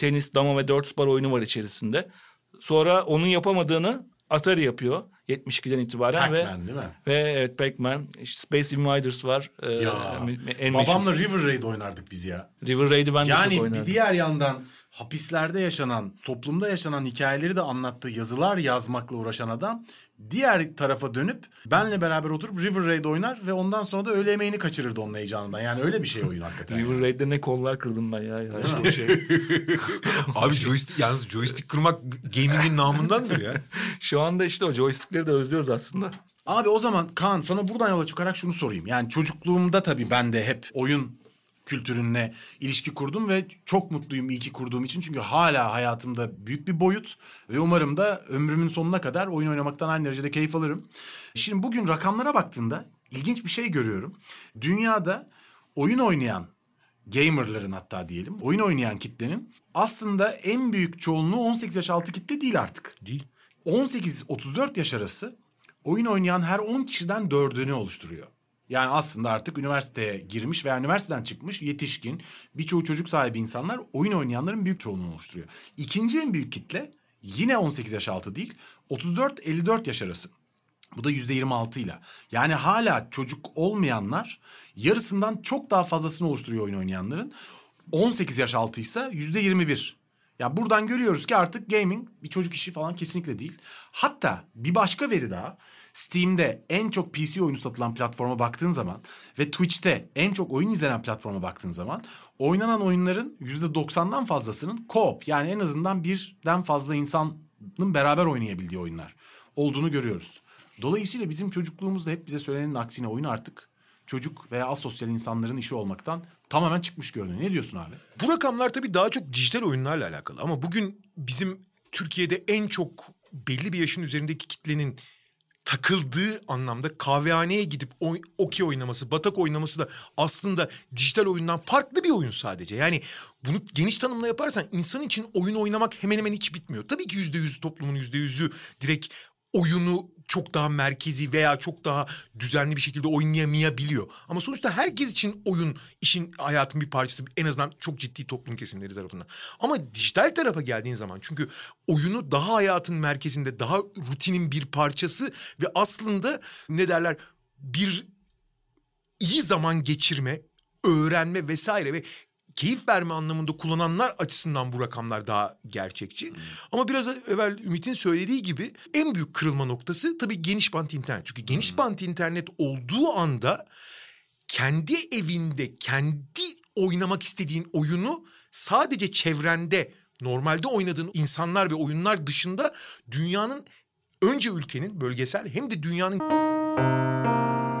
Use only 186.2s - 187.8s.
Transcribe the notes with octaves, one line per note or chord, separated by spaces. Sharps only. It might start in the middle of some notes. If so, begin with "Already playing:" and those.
Already playing: D#4
D#4
C3
A#3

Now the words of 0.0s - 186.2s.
Tenis, dama ve dört spor oyunu var içerisinde. Sonra onun yapamadığını Atari yapıyor 72'den itibaren ve değil mi? ve evet Pac-Man, işte Space Invaders var. Ee, Ya, en meşhur. babamla River Raid oynardık biz ya. River Raid'i ben de çok Yani oynardım. bir diğer yandan hapislerde yaşanan, toplumda yaşanan hikayeleri de anlattığı yazılar yazmakla uğraşan adam diğer tarafa dönüp benle beraber oturup River Raid oynar ve ondan sonra da öğle yemeğini kaçırırdı onun heyecanından. Yani öyle bir şey oyun hakikaten. River Raid'de ne kollar kırdım ben ya. ya şu şey. Abi joystick yalnız joystick kurmak gaming'in namındandır ya. Şu anda işte o joystickleri de özlüyoruz aslında. Abi o zaman Kaan sana buradan yola çıkarak şunu sorayım. Yani çocukluğumda tabii ben de hep oyun kültürünle ilişki kurdum ve çok mutluyum iyi ki kurduğum için. Çünkü hala hayatımda büyük bir boyut ve umarım da ömrümün sonuna kadar oyun oynamaktan aynı derecede keyif alırım. Şimdi bugün rakamlara baktığında ilginç bir şey görüyorum. Dünyada oyun oynayan gamerların hatta diyelim oyun oynayan kitlenin aslında en büyük çoğunluğu 18 yaş altı kitle değil artık. Değil. 18-34 yaş arası oyun oynayan her 10 kişiden 4'ünü oluşturuyor. Yani aslında artık üniversiteye girmiş veya üniversiteden çıkmış yetişkin birçoğu çocuk sahibi insanlar oyun oynayanların büyük çoğunluğunu oluşturuyor. İkinci en büyük kitle yine 18 yaş altı değil 34-54 yaş arası. Bu da %26 ile. Yani hala çocuk olmayanlar yarısından çok daha fazlasını oluşturuyor oyun oynayanların. 18 yaş altıysa %21. Yani buradan görüyoruz ki artık gaming bir çocuk işi falan kesinlikle değil. Hatta bir başka veri daha. Steam'de en çok PC oyunu satılan platforma baktığın zaman ve Twitch'te en çok oyun izlenen platforma baktığın zaman oynanan oyunların %90'dan fazlasının co-op yani en azından birden fazla insanın beraber oynayabildiği oyunlar olduğunu görüyoruz. Dolayısıyla bizim çocukluğumuzda hep bize söylenenin aksine oyun artık çocuk veya asosyal insanların işi olmaktan tamamen çıkmış görünüyor. Ne diyorsun abi? Bu rakamlar tabii daha çok dijital oyunlarla alakalı ama bugün bizim Türkiye'de en çok belli bir yaşın üzerindeki kitlenin takıldığı anlamda kahvehaneye gidip oy, okey oynaması, batak oynaması da aslında dijital oyundan farklı bir oyun sadece. Yani bunu geniş tanımla yaparsan insan için oyun oynamak hemen hemen hiç bitmiyor. Tabii ki yüzde yüz toplumun yüzde yüzü direkt oyunu çok daha merkezi veya çok daha düzenli bir şekilde oynayamayabiliyor. Ama sonuçta herkes için oyun işin hayatın bir parçası en azından çok ciddi toplum kesimleri tarafından. Ama dijital tarafa geldiğin zaman çünkü oyunu daha hayatın merkezinde daha rutinin bir parçası ve aslında ne derler bir iyi zaman geçirme, öğrenme vesaire ve keyif verme anlamında kullananlar açısından bu rakamlar daha gerçekçi. Ama biraz evvel Ümit'in söylediği gibi en büyük kırılma noktası tabii geniş bant internet. Çünkü geniş bant internet olduğu anda kendi evinde kendi oynamak istediğin oyunu sadece çevrende normalde oynadığın insanlar ve oyunlar dışında dünyanın önce ülkenin bölgesel hem de dünyanın